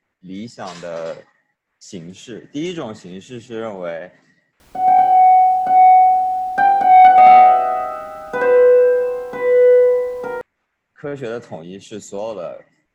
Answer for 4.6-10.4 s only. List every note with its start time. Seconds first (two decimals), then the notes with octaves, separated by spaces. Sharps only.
4.75 F#5
4.88 G5
4.98 F#5
5.66 F#5
6.58 G5
6.81 F#5
7.04 F#5
7.18 D#5
7.26 E5
8.33 B4
8.41 C5
9.33 B4
10.24 A#4